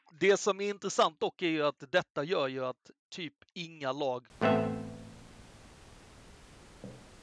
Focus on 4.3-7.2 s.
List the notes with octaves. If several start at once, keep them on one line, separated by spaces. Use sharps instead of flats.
A1 A3 B3 C4 E5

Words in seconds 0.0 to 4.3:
Det som är intressant dock är ju att detta gör ju att typ inga lag